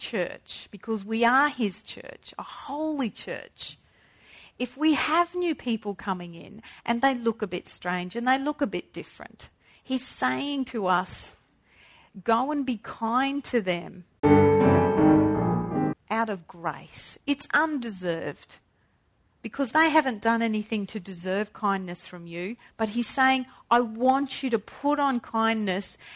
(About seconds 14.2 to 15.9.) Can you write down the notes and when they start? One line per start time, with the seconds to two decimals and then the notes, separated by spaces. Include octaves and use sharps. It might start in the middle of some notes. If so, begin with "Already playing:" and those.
14.23 G2 D3 G3 A4
14.60 F#2 C#3 E3 G3 C4
14.97 G#1 G#2 D#3 G3
15.35 A#1 A#2 G3 G#4
15.71 D#3 G#3 C4 G4